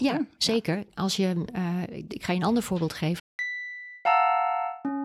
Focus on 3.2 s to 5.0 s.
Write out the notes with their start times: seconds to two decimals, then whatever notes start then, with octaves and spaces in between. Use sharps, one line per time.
3.39 B6
4.05 F5 F#5 A5 A#5 E6
4.85 C#4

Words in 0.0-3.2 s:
Ja, hè? zeker. Als je, uh, ik ga je een ander voorbeeld geven.